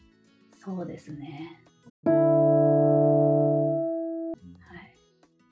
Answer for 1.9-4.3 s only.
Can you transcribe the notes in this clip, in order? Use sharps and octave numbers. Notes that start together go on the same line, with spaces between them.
D3 E4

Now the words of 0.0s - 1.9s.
そうですね。